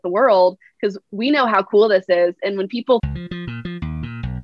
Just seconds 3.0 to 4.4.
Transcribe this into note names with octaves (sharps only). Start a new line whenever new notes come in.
C#2
F3
F3
A#2
F3
D#2
A#2
B1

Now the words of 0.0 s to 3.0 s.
the world because we know how cool this is. And when people